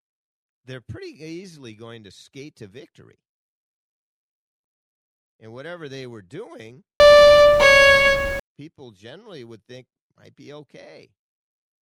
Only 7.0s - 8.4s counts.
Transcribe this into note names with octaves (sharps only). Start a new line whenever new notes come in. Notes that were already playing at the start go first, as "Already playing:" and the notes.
Already playing: D5
C#5